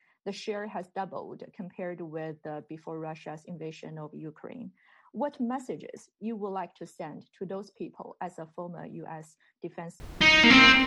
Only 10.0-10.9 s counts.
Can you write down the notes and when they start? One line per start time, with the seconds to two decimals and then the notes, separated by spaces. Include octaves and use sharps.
10.21 D#4
10.44 A#3
10.50 C4